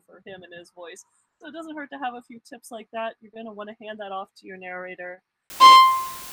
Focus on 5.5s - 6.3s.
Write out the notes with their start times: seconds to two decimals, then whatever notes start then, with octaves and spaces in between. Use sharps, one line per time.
5.61 C6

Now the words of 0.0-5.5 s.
for him and his voice. So it doesn't hurt to have a few tips like that. You're going to want to hand that off to your narrator